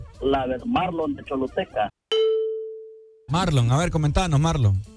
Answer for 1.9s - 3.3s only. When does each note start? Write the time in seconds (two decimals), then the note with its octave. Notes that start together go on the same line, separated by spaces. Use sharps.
2.12 A4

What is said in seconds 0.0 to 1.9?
La de Marlon de Choluteca.